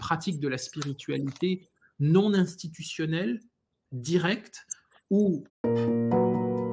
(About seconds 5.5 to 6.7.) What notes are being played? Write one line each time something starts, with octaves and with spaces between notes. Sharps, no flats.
A#2 A#4
A#2
F#3 B4
F#3